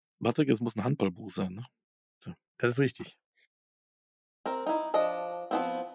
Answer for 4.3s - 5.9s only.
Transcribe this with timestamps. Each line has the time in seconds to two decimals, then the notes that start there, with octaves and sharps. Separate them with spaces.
4.46 C4 A#4
4.66 D#4 E4
4.94 F3 D4 D#5
5.51 F3 B3 C4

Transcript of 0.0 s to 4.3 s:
Patrick, es muss ein Handballbuch sein, ne? So. Das ist richtig.